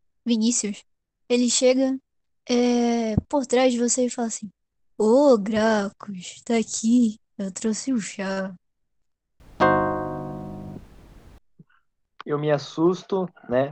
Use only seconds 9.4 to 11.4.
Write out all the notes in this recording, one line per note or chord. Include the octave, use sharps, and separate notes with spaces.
G1 D#4 F#4 C5